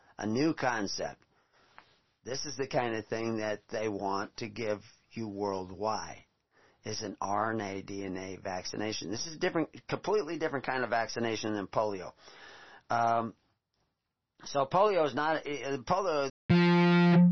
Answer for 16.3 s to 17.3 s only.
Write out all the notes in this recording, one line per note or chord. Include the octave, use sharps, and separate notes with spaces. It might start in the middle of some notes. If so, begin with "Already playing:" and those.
F3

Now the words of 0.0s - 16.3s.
a new concept. This is the kind of thing that they want to give you worldwide is an RNA DNA vaccination. This is a different, completely different kind of vaccination than polio. Um, so polio is not polio.